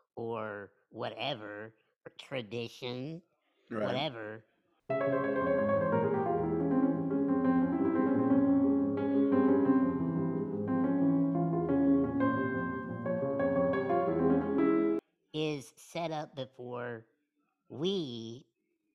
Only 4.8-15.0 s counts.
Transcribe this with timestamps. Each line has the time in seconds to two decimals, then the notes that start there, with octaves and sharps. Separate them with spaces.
4.89 C#3 E5
5.01 C#5
5.07 C#3
5.12 C5
5.23 G#3 C#5
5.36 C5
5.40 F2
5.47 C#5
5.58 G#2 C#5
5.69 C#5
5.75 E3
5.81 C5
5.92 A#2 A#4
6.03 G#4
6.09 G#3
6.14 G4
6.26 E2 F4
6.43 G#3 E4
6.60 E3 C#4
6.71 C4
6.77 E3
6.83 C#4
6.94 G2
7.10 G#3 C#4
7.28 F2 C4
7.44 F2 C4
7.61 F3 C#4
7.72 E4
7.79 G2
7.85 E4
7.95 G#3 C4
8.06 C#4
8.13 A#2
8.19 C4
8.29 F2 C#4
8.47 F2
8.64 G#3
8.80 G#2
8.97 G#3 C#4
9.14 G#3
9.32 G2 C4
9.48 G2 C#4
9.65 C#3 C4
9.82 F2
10.00 E3
10.16 G2
10.34 G#3
10.51 G#2
10.67 F3 C4
10.84 F3 C#4
11.01 E3
11.18 E3
11.35 E3 F4
11.53 E2 F4
11.69 C#3 C#4
11.86 E2
12.03 A#2 C#4
12.20 A#2 C5
12.37 C3
12.54 F2
12.71 G3
12.89 A#2
13.05 F3 C#5
13.22 C#3
13.39 F2 C#5
13.56 F2 C#5
13.73 G3 C#5
13.89 G3 F4
14.07 E2 E4
14.19 C4
14.24 G#3
14.30 C#4
14.40 G#3 C#4
14.58 G#3 E4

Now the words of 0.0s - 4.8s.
or whatever, or tradition, Right. whatever,